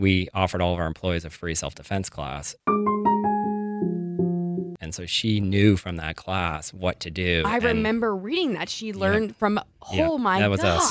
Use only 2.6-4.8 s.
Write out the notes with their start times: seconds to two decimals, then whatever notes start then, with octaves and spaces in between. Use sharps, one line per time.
2.67 G#3 D6
2.86 C6
3.05 G#3 A#5
3.24 G#5
3.44 G#3
3.81 F3
4.19 F3
4.57 F3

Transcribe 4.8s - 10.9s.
And so she knew from that class what to do. I and- remember reading that she learned from Yeah, oh my that was us.